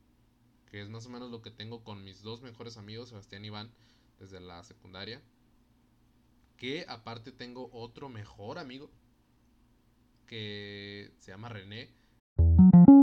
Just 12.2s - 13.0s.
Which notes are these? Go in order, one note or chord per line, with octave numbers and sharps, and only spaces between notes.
E2
F#3
F3
C#4